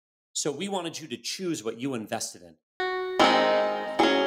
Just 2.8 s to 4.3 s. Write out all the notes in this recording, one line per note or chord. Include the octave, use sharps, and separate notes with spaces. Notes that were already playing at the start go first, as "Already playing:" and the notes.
Already playing: F#4
D#3 G#3 C4 D#4
F#3 C#4 G#4